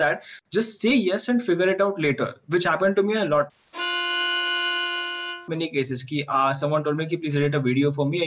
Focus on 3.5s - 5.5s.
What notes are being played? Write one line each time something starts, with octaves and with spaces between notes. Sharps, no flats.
F4 F#6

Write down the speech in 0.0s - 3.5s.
that just say yes and figure it out later which happened to me in a lot